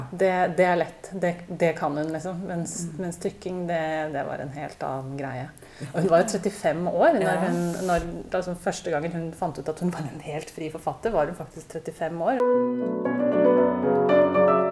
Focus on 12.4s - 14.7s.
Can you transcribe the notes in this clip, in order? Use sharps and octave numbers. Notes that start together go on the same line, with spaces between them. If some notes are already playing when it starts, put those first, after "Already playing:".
Already playing: B3 B4
B2
F#3 A3 D4
B2 C#4 C#5
D4 D5
F#3 A3 D4 D5
B3 B4
F#2
C#3 F#3
F#2 D4 D5
C#3 F#3 D5 D6
E5 E6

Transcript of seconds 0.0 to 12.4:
Det, det, er lett. Det, det, kan hun, liksom. Mens, mm. mens trykking, det, det, var en helt annen greie. Og hun var jo 35 år. Når hun, når, altså, første gangen hun fant ut at hun var en helt fri forfatter, var hun faktisk 35 år.